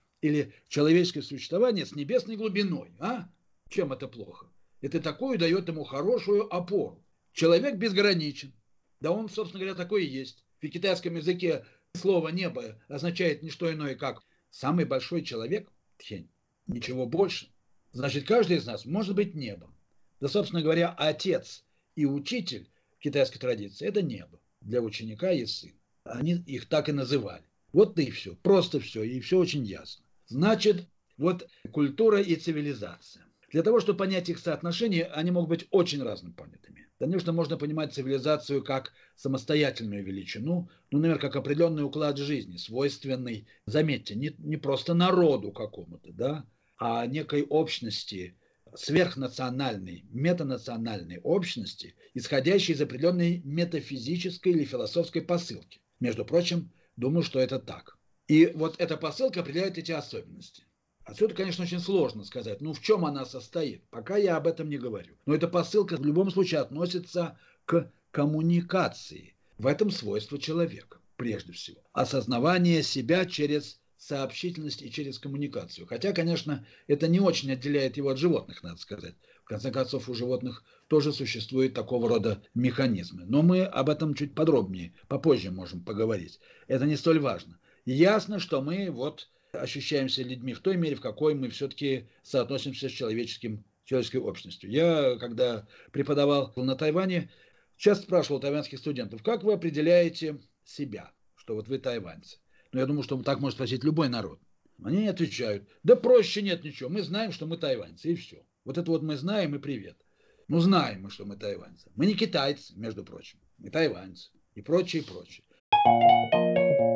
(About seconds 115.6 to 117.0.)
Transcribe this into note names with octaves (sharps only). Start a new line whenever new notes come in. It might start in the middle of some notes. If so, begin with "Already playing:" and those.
G#5
A#2 F#5
F5
F#5
F3 A#3 D#5
C#5
A#2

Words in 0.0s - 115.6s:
или человеческое существование с небесной глубиной. А? Чем это плохо? Это такое дает ему хорошую опору. Человек безграничен. Да он, собственно говоря, такой и есть. В китайском языке слово «небо» означает не что иное, как самый большой человек– тень. Ничего больше. Значит, каждый из нас может быть небом. Да, собственно говоря, отец и учитель в китайской традиции– это небо. Для ученика и сын. Они их так и называли. Вот и все. Просто все. И все очень ясно. Значит, вот культура и цивилизация. Для того, чтобы понять их соотношение, они могут быть очень разным понятыми. Конечно, можно понимать цивилизацию как самостоятельную величину, ну, например, как определенный уклад жизни, свойственный, заметьте, не, не просто народу какому-то, да, а некой общности, сверхнациональной, метанациональной общности, исходящей из определенной метафизической или философской посылки. Между прочим, думаю, что это так. И вот эта посылка определяет эти особенности. Отсюда, конечно, очень сложно сказать, ну в чем она состоит. Пока я об этом не говорю. Но эта посылка в любом случае относится к коммуникации. В этом свойство человека, прежде всего. Осознавание себя через сообщительность и через коммуникацию. Хотя, конечно, это не очень отделяет его от животных, надо сказать. В конце концов, у животных тоже существуют такого рода механизмы. Но мы об этом чуть подробнее, попозже можем поговорить. Это не столь важно. Ясно, что мы вот ощущаемся людьми в той мере, в какой мы все-таки соотносимся с человеческим, человеческой общностью. Я, когда преподавал на Тайване, часто спрашивал тайваньских студентов, как вы определяете себя, что вот вы тайваньцы? Но я думаю, что так может спросить любой народ. Они отвечают, да проще нет ничего, мы знаем, что мы тайваньцы, и все. Вот это вот мы знаем, и привет. Ну, знаем мы, что мы тайваньцы. Мы не китайцы, между прочим, мы тайваньцы, и прочее, и прочее.